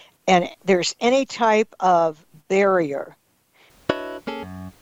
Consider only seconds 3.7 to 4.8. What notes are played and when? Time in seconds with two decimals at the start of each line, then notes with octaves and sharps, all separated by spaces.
3.90 D4 E4 F#4 B4 C#5 D#5
4.27 A#3 C#4 G#4 A4
4.43 F#2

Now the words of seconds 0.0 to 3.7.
and there's any type of barrier,